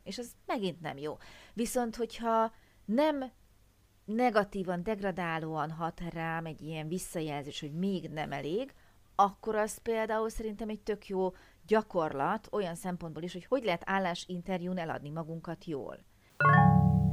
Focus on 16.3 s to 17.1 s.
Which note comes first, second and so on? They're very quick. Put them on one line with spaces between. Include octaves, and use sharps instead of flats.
D3 A2 F3 F#3 E2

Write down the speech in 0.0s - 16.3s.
És ez megint nem jó. Viszont, hogyha nem negatívan, degradálóan hat rám egy ilyen visszajelzés, hogy még nem elég, akkor az például szerintem egy tök jó gyakorlat olyan szempontból is, hogy hogy lehet állásinterjún eladni magunkat jól.